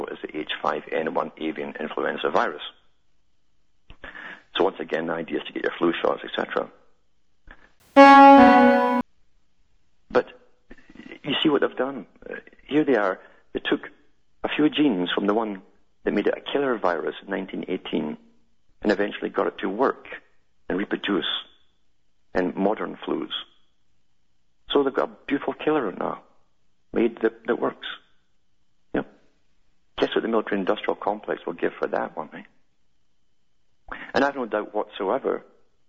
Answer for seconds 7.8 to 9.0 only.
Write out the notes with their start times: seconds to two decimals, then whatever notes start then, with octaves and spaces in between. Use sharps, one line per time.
7.97 C#4
8.38 B3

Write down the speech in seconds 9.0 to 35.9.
But you see what they've done. Uh, here they are. They took a few genes from the one that made it a killer virus in 1918 and eventually got it to work and reproduce in modern flus. So they've got a beautiful killer now made that, that works. Know, guess what the military industrial complex will give for that one, right? And I've no doubt whatsoever,